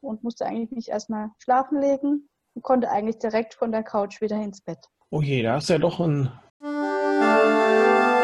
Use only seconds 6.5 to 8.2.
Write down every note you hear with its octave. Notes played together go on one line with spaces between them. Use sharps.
D4
G4
D4
A3 F5 A5
A3
G4
B3
B3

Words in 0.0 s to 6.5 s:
und musste eigentlich mich erstmal schlafen legen und konnte eigentlich direkt von der Couch wieder ins Bett. Oh je, da ist ja doch ein